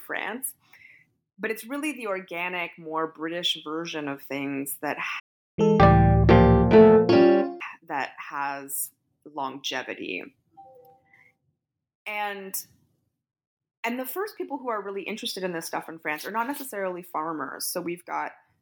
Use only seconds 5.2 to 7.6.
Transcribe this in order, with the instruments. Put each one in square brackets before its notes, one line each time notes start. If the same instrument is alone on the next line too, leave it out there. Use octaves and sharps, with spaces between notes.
[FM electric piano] E3 G#3 A4
[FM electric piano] C#2 A2 E3 [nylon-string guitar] G3 [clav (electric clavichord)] G4 D5
[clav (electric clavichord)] A#2 F3 [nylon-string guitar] G4
[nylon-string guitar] E2 A3
[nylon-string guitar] G3 C#4 [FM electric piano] F4 F5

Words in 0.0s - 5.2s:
France. But it's really the organic, more British version of things that